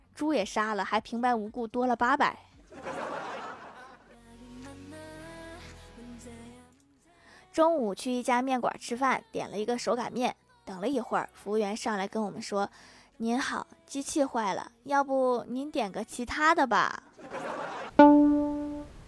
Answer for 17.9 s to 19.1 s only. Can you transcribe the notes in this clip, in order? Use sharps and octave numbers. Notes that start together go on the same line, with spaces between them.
D4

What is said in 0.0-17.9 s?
猪也杀了，还平白无故多了八百。中午去一家面馆吃饭，点了一个手擀面，等了一会儿，服务员上来跟我们说。您好，机器坏了，要不您点个其他的吧？